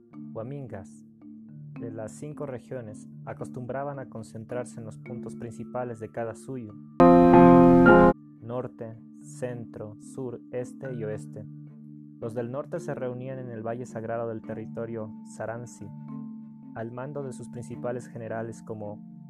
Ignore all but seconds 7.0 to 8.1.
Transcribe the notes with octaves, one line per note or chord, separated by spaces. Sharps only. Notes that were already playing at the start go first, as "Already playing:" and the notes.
Already playing: F3 C4 D#6
C3 F3 C4
F3 G#3 C4 F6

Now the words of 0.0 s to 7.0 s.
Huamingas, de las cinco regiones, acostumbraban a concentrarse en los puntos principales de cada suyo,